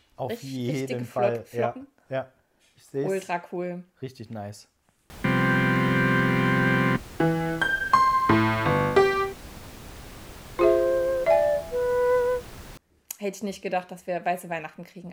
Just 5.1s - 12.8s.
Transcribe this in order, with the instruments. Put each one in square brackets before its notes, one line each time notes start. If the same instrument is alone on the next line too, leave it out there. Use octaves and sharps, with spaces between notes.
[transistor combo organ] C3 F3 G3 B3 C4
[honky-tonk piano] E3
G6
C6
A2
G1
G4
[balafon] F4 G#4 E5 [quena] C5
[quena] D5 [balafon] E5 G#5
[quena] B4